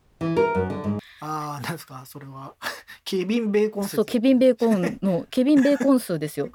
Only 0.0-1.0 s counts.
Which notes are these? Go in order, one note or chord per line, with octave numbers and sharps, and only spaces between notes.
E3
A#4
F#2
D3
G#2